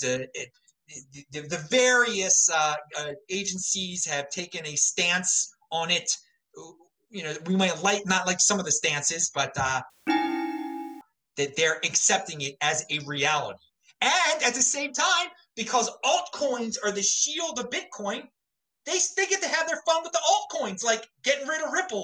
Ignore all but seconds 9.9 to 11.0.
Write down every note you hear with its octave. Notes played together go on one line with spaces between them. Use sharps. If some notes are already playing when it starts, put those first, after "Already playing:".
C#4 D#4 E4 G5 G#5